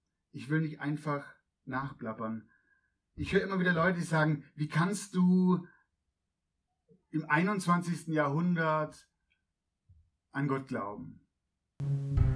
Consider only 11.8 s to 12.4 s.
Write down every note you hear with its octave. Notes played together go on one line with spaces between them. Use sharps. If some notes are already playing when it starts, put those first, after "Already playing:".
Already playing: C#3
C3